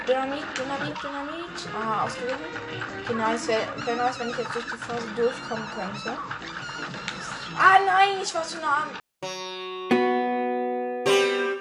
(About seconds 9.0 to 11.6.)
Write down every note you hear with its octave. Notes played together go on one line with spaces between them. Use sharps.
F#3
B3 F#4
G3 C4 G4